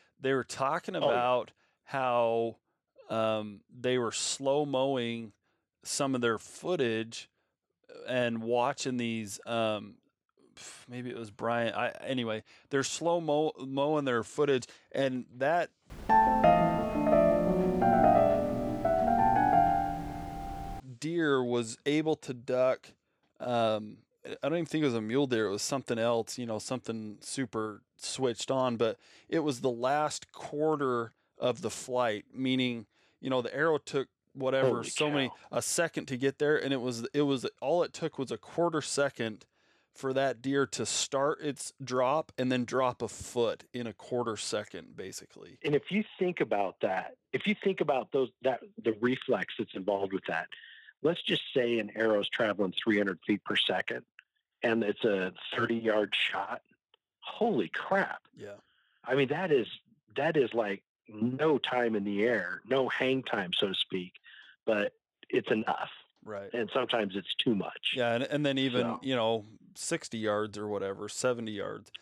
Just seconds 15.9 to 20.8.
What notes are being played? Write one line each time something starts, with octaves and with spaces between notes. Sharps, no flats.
A3 G5 A5
C4
E3 D#5 F5
E3
A3
D4
D#5
F3 D5 E5
F3
F#3
B3
A#2 F5 G5
E5 F#5
D4
D#5 F5
G#3 D5 E5
B3
B2
D#4
G3 E5 F#5
A#3
F5 G5
B2 G5 A5
D4 F#5 G#5
E3 F5 G5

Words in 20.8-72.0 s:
deer was able to duck. Um, I don't even think it was a mule deer. It was something else. You know, something super switched on, but it was the last quarter of the flight, meaning you know the arrow took whatever Holy so many a second to get there, and it was it was all it took was a quarter second for that deer to start its drop and then drop a foot in a quarter second, basically. And if you think about that, if you think about those that the reflex that's involved with that, let's just say an arrow's traveling 300 feet per second, and it's a 30 yard shot. Holy crap! Yeah. I mean that is that is like no time in the air, no hang time, so to speak, but it's enough. Right. And sometimes it's too much. Yeah, and, and then even So- you know sixty yards or whatever, seventy yards.